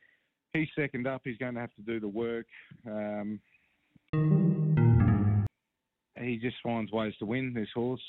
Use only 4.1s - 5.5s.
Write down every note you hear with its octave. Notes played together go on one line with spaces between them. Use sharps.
D#3
G3
E3
D#3
A#2
E2
G2
G#2